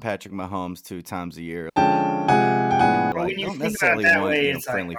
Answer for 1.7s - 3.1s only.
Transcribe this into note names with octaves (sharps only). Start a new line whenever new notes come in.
D3 F3 G#3 C#4 G5 A5
C3 F3 G#3 F#5 G#5
G5
A2 F3 G#3 B3 D4 F#5 G#5